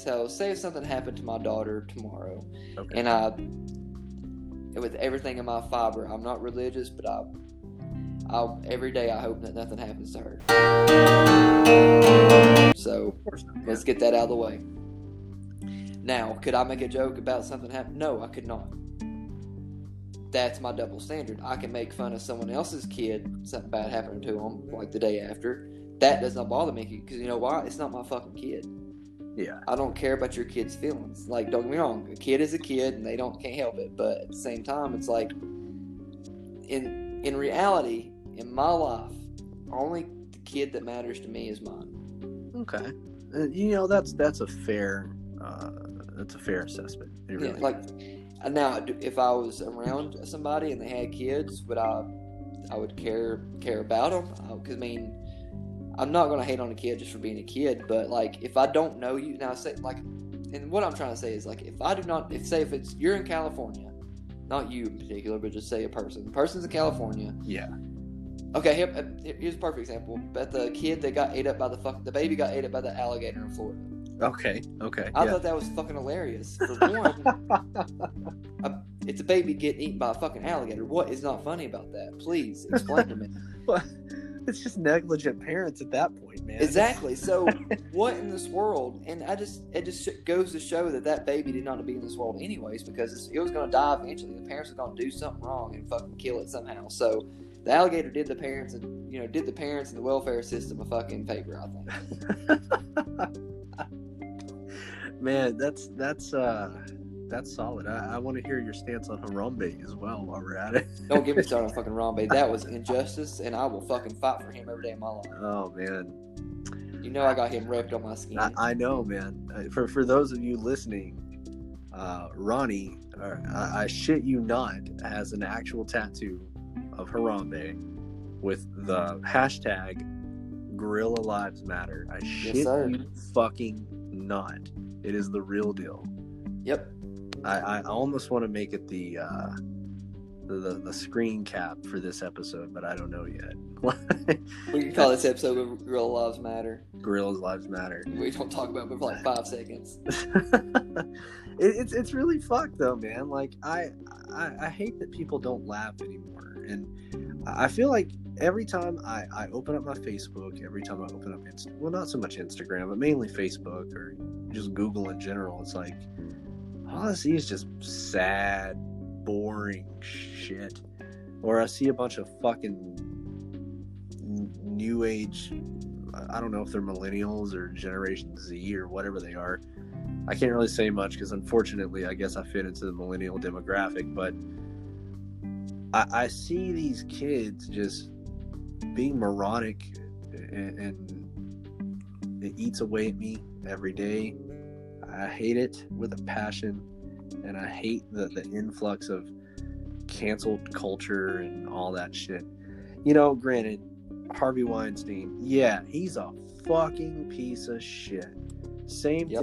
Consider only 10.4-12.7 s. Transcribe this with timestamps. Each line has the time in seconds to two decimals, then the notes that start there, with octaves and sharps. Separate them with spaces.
10.49 A#2 G4 A#4
10.87 A#2 D#4 G4
11.06 D#4 G4
11.26 F#3 F#4 A4
11.65 A#2 A#3
12.02 A#2 A3 C4
12.29 A#3 D4
12.43 A#2
12.56 A#3 D4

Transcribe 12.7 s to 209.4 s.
So of course not. let's get that out of the way. Now, could I make a joke about something happening? No, I could not. That's my double standard. I can make fun of someone else's kid, something bad happening to them, like the day after. That does not bother me because you know why? It's not my fucking kid. Yeah. I don't care about your kid's feelings. Like, don't get me wrong, a kid is a kid and they don't can't help it. But at the same time, it's like in in reality, in my life, only the kid that matters to me is mine. Okay. Uh, you know that's that's a fair uh, that's a fair assessment. It Yeah, like and now, if I was around somebody and they had kids, would I? I would care care about them because I mean, I'm not gonna hate on a kid just for being a kid, but like if I don't know you now, say like, and what I'm trying to say is like if I do not, if say if it's you're in California, not you in particular, but just say a person, person's in California. yeah. Okay, here, uh, here's a perfect example. But the kid that got ate up by the fuck, the baby got ate up by the alligator in Florida. Okay. Okay. I yeah. thought that was fucking hilarious. For one, a, it's a baby getting eaten by a fucking alligator. What is not funny about that? Please explain to me. It's just negligent parents at that point, man. Exactly. So, what in this world? And I just, it just goes to show that that baby did not be in this world anyways, because it was going to die eventually. The parents were going to do something wrong and fucking kill it somehow. So, the alligator did the parents and you know did the parents and the welfare system a fucking favor. I think. man, that's that's uh that's solid. I, I want to hear your stance on Harambe as well while we're at it. Don't get me started on fucking Harambe. That was injustice, and I will fucking fight for him every day of my life. Oh man, You know I got him ripped on my skin. I, I know, man. Uh, For for those of you listening, uh, Ronnie, uh, I, I shit you not, has an actual tattoo of Harambe with the hashtag Gorilla Lives Matter. I shit sir. you fucking not. It is the real deal. Yep. I, I almost want to make it the, uh, the the the screen cap for this episode, but I don't know yet. We can call this episode "Real Lives Matter." Gorillas Lives Matter. We don't talk about it for like five seconds. it, it's it's really fucked though, man. Like I, I I hate that people don't laugh anymore, and I feel like every time I I open up my Facebook, every time I open up Insta, well, not so much Instagram, but mainly Facebook or just Google in general, it's like all I see is just sad, boring shit, or I see a bunch of fucking new age. I don't know if they're millennials or Generation Z or whatever they are. I can't really say much because unfortunately, I guess I fit into the millennial demographic. But I, I see these kids just being moronic, and, and it eats away at me every day. I hate it with a passion, and I hate the, the influx of canceled culture and all that shit. You know, granted, Harvey Weinstein, yeah, he's a fucking piece of shit. Same Yep.